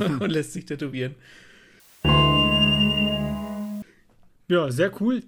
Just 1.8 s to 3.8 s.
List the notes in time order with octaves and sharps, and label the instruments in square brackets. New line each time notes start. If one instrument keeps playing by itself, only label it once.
[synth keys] D2 [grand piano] E3 C6 [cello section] G#3 [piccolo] F7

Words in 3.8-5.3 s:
Ja, sehr cool.